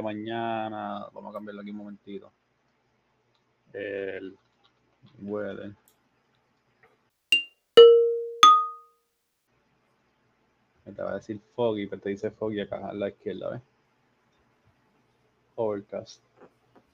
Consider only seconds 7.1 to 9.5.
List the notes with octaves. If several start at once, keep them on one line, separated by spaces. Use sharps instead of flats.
F7
A#4
D#6